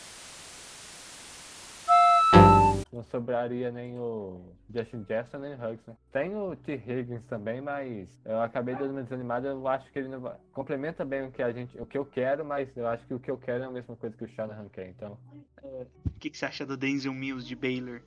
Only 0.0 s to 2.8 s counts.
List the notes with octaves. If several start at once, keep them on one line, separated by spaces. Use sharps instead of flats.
F5 E6
G#1 G2 F3 A5